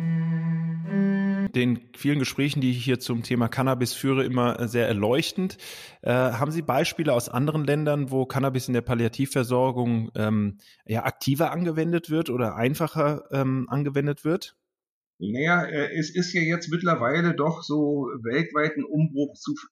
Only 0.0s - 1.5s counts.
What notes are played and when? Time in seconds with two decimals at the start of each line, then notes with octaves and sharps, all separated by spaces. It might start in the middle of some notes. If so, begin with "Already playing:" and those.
Already playing: E3
0.86 G3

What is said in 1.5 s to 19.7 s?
den vielen Gesprächen, die ich hier zum Thema Cannabis führe, immer sehr erleuchtend. Äh, haben Sie Beispiele aus anderen Ländern, wo Cannabis in der Palliativversorgung ähm, ja, aktiver angewendet wird oder einfacher ähm, angewendet wird? Naja, äh, es ist ja jetzt mittlerweile doch so weltweiten Umbruch zu